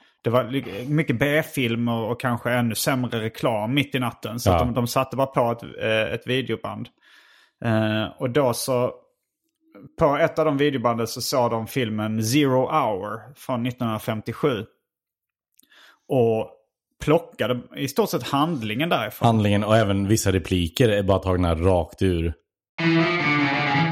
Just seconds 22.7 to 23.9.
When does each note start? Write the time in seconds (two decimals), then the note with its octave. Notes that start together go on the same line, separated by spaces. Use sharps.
22.80 E3
23.00 F3
23.20 D3
23.40 C#3
23.54 D3
23.67 C#3
23.75 E3